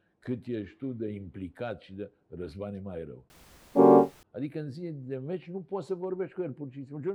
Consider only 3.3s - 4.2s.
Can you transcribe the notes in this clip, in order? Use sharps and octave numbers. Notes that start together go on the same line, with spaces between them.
D3 G3 A#3 C#4 F#4